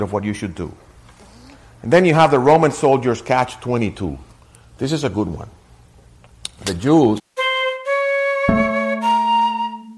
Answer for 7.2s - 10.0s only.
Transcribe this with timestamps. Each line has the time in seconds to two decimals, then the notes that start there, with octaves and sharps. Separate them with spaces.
7.37 C5
7.86 C#5
8.49 A3
9.01 A#5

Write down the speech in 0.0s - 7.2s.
of what you should do. And then you have the Roman soldiers catch 22. This is a good one. The Jews,